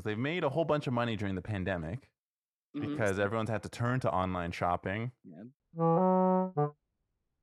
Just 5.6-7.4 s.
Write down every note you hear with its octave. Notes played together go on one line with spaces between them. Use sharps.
E3
F#3
D3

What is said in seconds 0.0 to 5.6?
They've made a whole bunch of money during the pandemic Mhm. because everyone's had to turn to online shopping. Yeah,